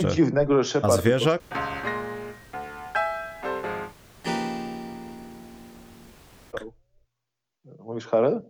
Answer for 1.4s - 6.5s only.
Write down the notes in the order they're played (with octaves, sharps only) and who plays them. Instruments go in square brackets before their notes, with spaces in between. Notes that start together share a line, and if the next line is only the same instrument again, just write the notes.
[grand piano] D#1 C#2
A#2 G#3 C6 A#6
D2
E5 G#5 G6
C2 G3 A4 C5
G#1 F3 G#3
[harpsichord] C#3 F3 A#3 D#4 G4 B4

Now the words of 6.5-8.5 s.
Dostał. Mówisz Harel?